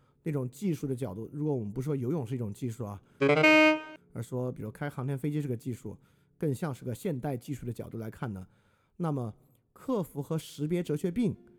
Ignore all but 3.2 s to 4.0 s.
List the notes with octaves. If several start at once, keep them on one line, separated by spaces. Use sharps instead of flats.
C#3
D3
D#3
D#4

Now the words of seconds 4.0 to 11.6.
而说，比如开航天飞机这个技术，更像是个现代技术的角度来看呢，那么克服和识别哲学病